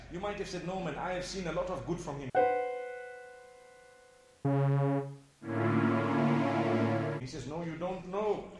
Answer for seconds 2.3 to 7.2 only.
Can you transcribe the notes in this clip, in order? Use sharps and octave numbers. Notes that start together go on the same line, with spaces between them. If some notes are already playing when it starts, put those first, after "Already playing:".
B4 C5 F#5
C#3
A2 D3 A#3 C#4 E4 F4